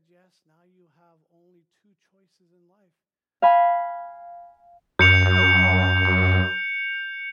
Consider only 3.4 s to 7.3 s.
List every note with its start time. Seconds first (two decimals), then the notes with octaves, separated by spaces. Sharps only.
3.42 F5 G#5 B5
4.99 F#2 G6 C#7 F7